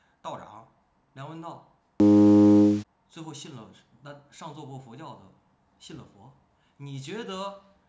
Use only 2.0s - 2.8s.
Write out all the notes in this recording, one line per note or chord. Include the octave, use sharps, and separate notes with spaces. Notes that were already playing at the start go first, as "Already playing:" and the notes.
Already playing: G#2